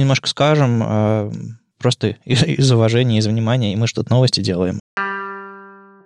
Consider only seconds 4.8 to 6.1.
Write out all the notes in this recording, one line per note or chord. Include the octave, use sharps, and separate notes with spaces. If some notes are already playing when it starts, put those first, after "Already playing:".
G3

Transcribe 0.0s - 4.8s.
немножко скажем, просто из, уважения, из внимания, и мы что-то новости делаем,